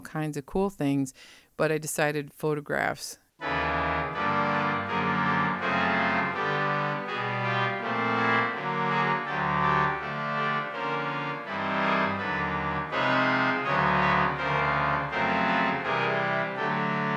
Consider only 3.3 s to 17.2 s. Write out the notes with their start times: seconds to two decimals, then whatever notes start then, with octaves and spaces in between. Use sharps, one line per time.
3.41 D#2 C#3 E3 A4 B4
4.14 G2 D3 F3 A#3 D4 A4 B4
4.51 A4 B4
4.87 F#2 D3 F3 A#3 G#4 A#4
5.24 G4 A4
5.60 F#2 C#3 F3 A3 C4 F#4 G#4
6.34 D3 G3 B3 G4 A4
7.07 B2 G3 B3 F#4 G#4
7.43 F4 G4
7.80 A#2 F3 A3 C4
8.16 E4 F#4
8.53 D3 F#3 A#3
8.90 F#4 G#4
9.25 D2 D3 F#3 G4 A4
9.62 G4 A4
9.99 D3 F3 A3 D4
10.35 G4 A4
10.72 D3 F3 A#3 C#4 A#4 C5
11.45 G2 E3 G3 C4 D#4 A4 B4
11.81 G#4 A#4
12.18 D#2 D3 F#3 A4 B4
12.91 C3 F3 G#3 C4 D#4 B4 C#5
13.64 D2 C#3 F#3 B3 C#5 D#5
14.01 B4 C#5
14.37 D2 C#3 F3 A#4 C5
15.10 F2 C#3 F#3 A3 C4 A#4 C5
15.47 A4 B4
15.83 C3 E3 G3 G#4 A#4
16.56 D3 F#3 A3 G4 A4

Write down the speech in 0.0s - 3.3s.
kinds of cool things. But I decided photographs